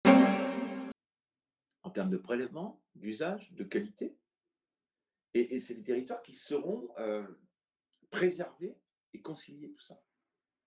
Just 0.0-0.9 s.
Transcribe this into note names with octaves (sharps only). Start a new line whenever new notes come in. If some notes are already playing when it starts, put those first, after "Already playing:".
G3 A3 A#3 C4 C#5 G5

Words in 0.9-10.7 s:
en termes de prélèvement, d'usage, de qualité. Et, c'est les territoires qui seront euh, préservés et concilier tout ça.